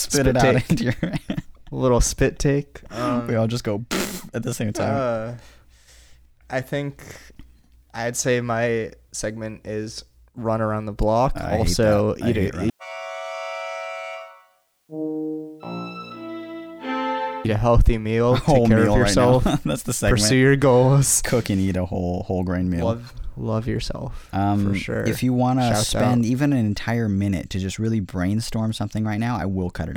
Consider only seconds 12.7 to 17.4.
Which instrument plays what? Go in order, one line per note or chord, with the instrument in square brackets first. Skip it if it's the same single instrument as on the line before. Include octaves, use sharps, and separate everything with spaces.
[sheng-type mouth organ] C#5 E5 F#5 A#5 C#6 D6
[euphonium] D#3
[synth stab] A#1 [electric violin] E6
[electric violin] E4
[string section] C4 [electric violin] A4 [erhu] A5